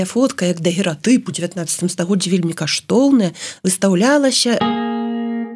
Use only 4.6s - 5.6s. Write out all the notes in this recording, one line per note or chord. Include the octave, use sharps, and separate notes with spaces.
A#3 G#4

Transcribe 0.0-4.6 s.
фотка як да гератыпу 19 стагоддзя вельмі каштоўная выставлялася